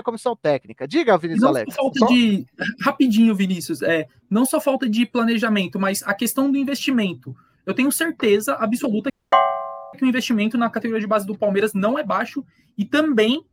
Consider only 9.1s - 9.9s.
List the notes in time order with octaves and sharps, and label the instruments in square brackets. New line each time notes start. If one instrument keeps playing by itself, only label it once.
[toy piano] C#5 E5 F#5 G5 C6 D6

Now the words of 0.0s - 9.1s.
comissão técnica. Diga, Vinícius não Alex. Falta só... de rapidinho, Vinícius, é, não só falta de planejamento, mas a questão do investimento. Eu tenho certeza absoluta